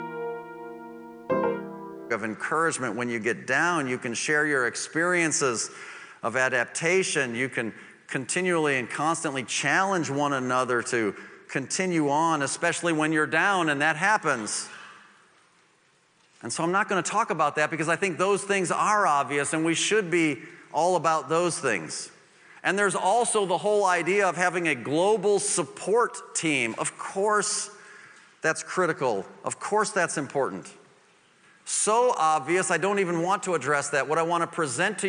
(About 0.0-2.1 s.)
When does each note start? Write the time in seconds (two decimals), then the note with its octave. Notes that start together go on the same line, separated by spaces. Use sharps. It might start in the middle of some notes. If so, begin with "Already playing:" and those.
Already playing: E3 A#3 F4 A#4
1.30 E3 G3 A#3 E4 C5
1.43 A#4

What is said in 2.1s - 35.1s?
have encouragement when you get down, you can share your experiences of adaptation, you can continually and constantly challenge one another to continue on, especially when you're down and that happens. And so I'm not going to talk about that because I think those things are obvious and we should be all about those things. And there's also the whole idea of having a global support team. Of course, that's critical. Of course, that's important. So obvious, I don't even want to address that. What I want to present to